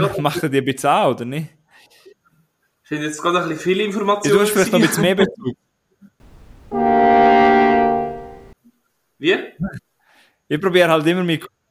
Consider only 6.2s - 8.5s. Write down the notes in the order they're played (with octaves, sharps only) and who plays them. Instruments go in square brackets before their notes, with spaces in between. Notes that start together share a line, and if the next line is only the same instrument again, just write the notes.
[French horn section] D2 A#3 G4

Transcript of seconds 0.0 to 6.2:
ja. Macht er dir ein bisschen an, oder nicht? Ich finde jetzt gerade ein bisschen viele Ja, Informationen. du hast vielleicht noch ein bisschen mehr Bezug.